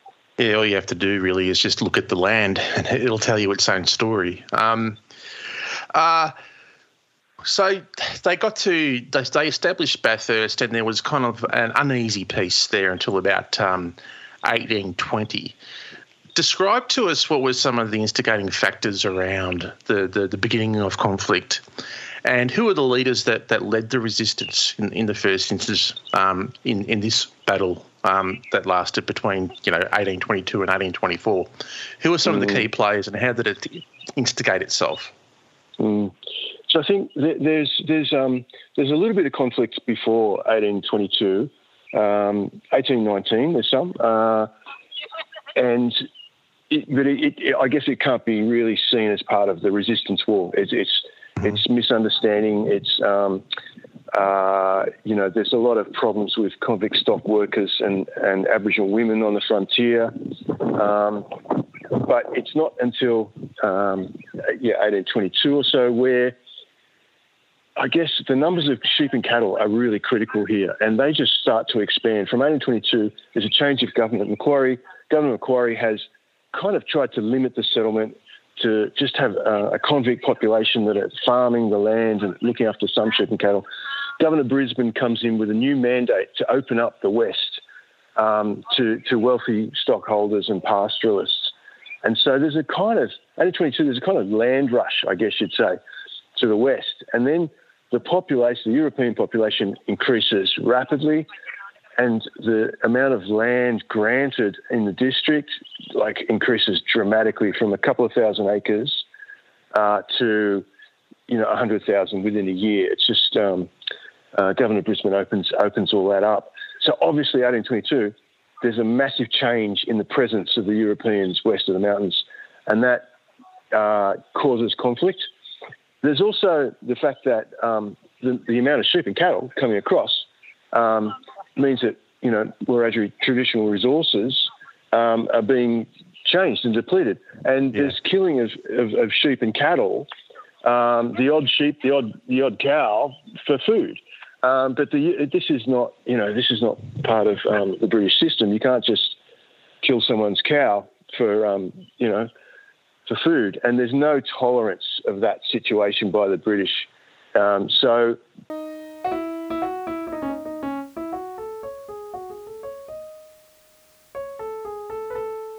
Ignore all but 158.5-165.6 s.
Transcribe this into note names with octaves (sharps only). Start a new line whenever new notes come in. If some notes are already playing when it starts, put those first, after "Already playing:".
Already playing: D#4
F#4
E4
E4
F#4
E4
E4
D#4
C#4
D#4
D#4
C#4
E4
F#4
A4
C#5
G#4
F#4
G#4
A4
C#5
D#5
C#5
A4
G#4
A4
B4
A4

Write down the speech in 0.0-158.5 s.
Yeah, all you have to do really is just look at the land, and it'll tell you its own story. Um, uh, so they got to they, they, established Bathurst, and there was kind of an uneasy peace there until about um, 1820. Describe to us what were some of the instigating factors around the, the, the beginning of conflict, and who are the leaders that, that led the resistance in, in the first instance um, in in this battle um, that lasted between you know 1822 and 1824. Who were some mm. of the key mm. players, and how did it instigate itself? Mm. So I think there's there's um, there's a little bit of conflict before 1822, um, 1819. There's some, uh, and it, but it, it, I guess it can't be really seen as part of the resistance war. It's it's, mm-hmm. it's misunderstanding. It's um, uh, you know, there's a lot of problems with convict stock workers and, and Aboriginal women on the frontier. Um, but it's not until um, yeah 1822 or so where I guess the numbers of sheep and cattle are really critical here, and they just start to expand. From 1822, there's a change of government. Macquarie, Governor Macquarie has kind of tried to limit the settlement to just have a, a convict population that are farming the land and looking after some sheep and cattle. Governor Brisbane comes in with a new mandate to open up the West um, to, to wealthy stockholders and pastoralists. And so there's a kind of, 1822, there's a kind of land rush, I guess you'd say, to the West. And then the population, the European population increases rapidly and the amount of land granted in the district like increases dramatically from a couple of thousand acres uh, to you know 100,000 within a year. It's just um, uh, Governor Brisbane opens opens all that up. So obviously, 1822, there's a massive change in the presence of the Europeans west of the mountains, and that uh, causes conflict. There's also the fact that um, the, the, amount of sheep and cattle coming across um, means that you know Wiradjuri traditional resources um, are being changed and depleted, and yeah. there's killing of, of, of, sheep and cattle, um, the odd sheep, the odd the odd cow for food. Um, but the, this is not, you know, this is not part of um, the British system. You can't just kill someone's cow for, um, you know, for food, and there's no tolerance of that situation by the British. Um, so,